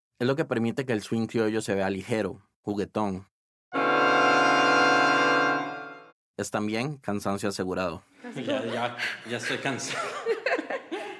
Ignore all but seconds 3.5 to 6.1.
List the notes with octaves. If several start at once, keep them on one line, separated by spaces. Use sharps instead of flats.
B2 D3 E3 C#4 C5 F5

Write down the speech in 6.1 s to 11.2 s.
Es también cansancio asegurado. Ya, ya, ya estoy cansado.